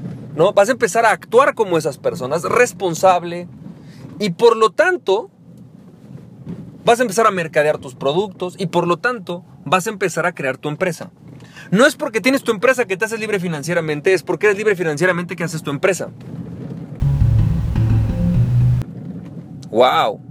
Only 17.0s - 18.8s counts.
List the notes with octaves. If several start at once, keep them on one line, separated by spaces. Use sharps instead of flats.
C#3
A2
E3
C2
A2
C4
F3
B2
C4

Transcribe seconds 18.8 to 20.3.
Wow.